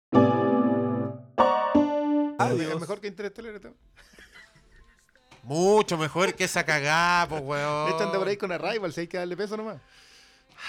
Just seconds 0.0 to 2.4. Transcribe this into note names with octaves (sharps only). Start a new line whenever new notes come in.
A2 C3 B3 D5 G#5
C5 D5 D#5 F#5 A#5 C#6
D4